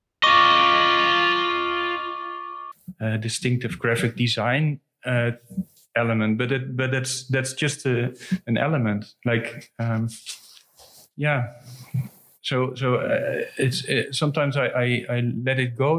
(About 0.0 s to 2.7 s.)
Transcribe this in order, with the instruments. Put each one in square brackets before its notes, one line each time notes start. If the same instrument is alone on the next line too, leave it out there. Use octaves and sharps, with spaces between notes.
[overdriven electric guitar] F4 D#5 [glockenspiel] C#6 D6 D#7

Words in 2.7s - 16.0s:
a distinctive graphic design uh, element, but it, but that's that's just a, an element. Like, um, yeah. So so uh, it's it, sometimes I, I, I let it go.